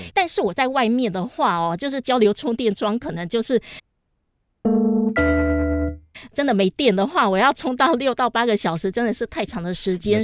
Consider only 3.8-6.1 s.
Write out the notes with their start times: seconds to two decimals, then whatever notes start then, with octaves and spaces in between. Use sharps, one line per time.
4.65 G#3 A#3 A4
5.16 D#2 D4 B4 E5 F6 B6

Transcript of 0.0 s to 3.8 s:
但是我在外面的话哦，就是交流充电桩可能就是